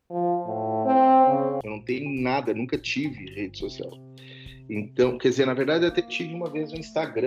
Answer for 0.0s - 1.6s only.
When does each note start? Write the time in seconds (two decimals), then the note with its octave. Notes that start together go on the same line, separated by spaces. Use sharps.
0.10 F3
0.46 A2
0.85 C4
1.27 C#3